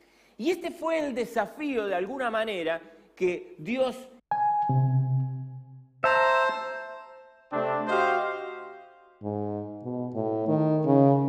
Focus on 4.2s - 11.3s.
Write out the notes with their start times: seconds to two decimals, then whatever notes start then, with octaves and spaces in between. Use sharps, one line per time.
4.31 G#5
4.69 C3
6.04 C5 E5 A5 A#5
7.52 C3 A3 C4 D4
7.88 F#4 G4 C5 D#5 F5
9.22 G#2
9.84 B2
10.14 A2
10.48 D#3
10.86 C#3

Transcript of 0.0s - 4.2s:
Y este fue el desafío, de alguna manera, que Dios